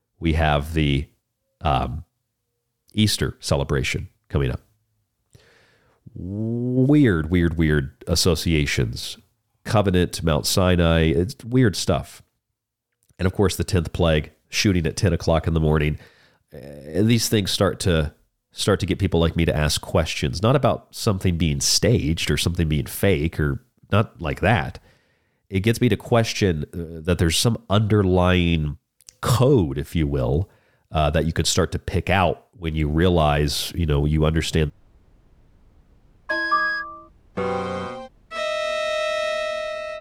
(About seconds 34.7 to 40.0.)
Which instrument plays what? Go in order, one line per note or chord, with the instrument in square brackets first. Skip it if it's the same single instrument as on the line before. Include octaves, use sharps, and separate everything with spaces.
[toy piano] E4 D#5 C6 [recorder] G#6
[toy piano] D6 D#6
[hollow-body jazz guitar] F#2 [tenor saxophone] B2 [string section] A#3 C5 G5 [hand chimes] G4 B4
[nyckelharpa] D#5 E5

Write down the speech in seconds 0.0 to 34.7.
we have the um, Easter celebration coming up weird, weird, weird associations. Covenant, Mount Sinai, it's weird stuff. And of course, the 10th plague, shooting at 10 o'clock in the morning. And these things start to start to get people like me to ask questions, not about something being staged or something being fake or not like that. It gets me to question uh, that there's some underlying code, if you will, uh, that you could start to pick out when you realize, you know, you understand